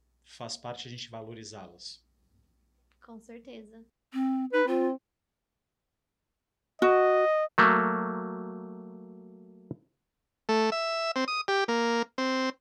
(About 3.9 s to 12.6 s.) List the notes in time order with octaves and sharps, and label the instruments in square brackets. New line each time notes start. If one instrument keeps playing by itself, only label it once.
[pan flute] C4
[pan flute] D#4 [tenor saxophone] B4
[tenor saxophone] C4 [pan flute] F4
[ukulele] F#4 [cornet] D#5
[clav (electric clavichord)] F#3 A3 A#3
[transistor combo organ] A3
E5
C4
D#6
G4
A#3
C4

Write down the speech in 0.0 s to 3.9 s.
faz parte a gente valorizá-las. com certeza.